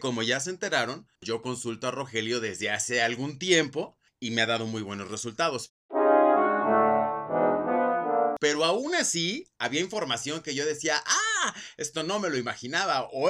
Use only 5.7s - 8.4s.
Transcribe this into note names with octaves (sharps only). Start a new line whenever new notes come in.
C#4 D#4 F4 G4 G#4
G#3 D4 D#4 F#4
A2 D3 A3
E2 G#2 B2 E3 D4 D#4
F3 B3
D3 A#3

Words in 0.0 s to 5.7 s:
como ya se enteraron, yo consulto a Rogelio desde hace algún tiempo y me ha dado muy buenos resultados.